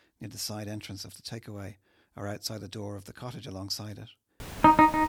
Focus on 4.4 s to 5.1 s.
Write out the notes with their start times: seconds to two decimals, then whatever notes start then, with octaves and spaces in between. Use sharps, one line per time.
4.64 D#4
4.79 D#4
4.94 D#4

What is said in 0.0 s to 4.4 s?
near the side entrance of the takeaway or outside the door of the cottage alongside it.